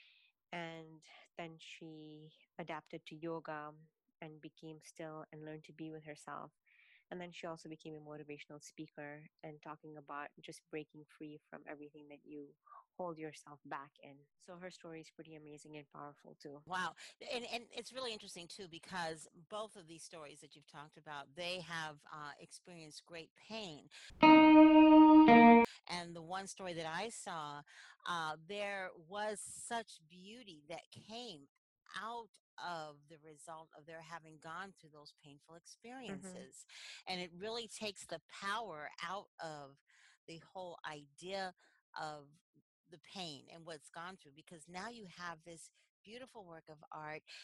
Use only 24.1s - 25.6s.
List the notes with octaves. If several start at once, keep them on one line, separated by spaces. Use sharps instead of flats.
D#4
A#3